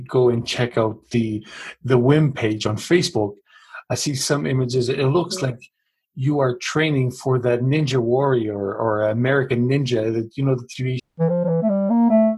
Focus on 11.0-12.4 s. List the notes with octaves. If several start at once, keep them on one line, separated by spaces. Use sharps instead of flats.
E3
F3
F3
E3
A3
G3
A#3
A3